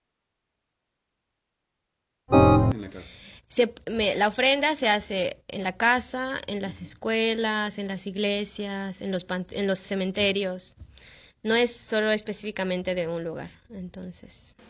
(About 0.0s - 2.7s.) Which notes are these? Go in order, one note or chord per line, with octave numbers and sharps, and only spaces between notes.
F1 A2 C4 C#4 D#4 G4 D#6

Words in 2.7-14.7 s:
en la casa. la ofrenda se hace en la casa, en las escuelas, en las iglesias, en los, en los cementerios no es solo específicamente de un lugar, entonces.